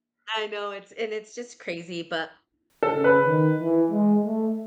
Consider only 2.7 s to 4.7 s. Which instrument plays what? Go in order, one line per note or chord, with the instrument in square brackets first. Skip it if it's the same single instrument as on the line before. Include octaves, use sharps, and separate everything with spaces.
[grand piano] A4
[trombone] C#3
[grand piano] B4
[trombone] D#3
E3
G#3
A3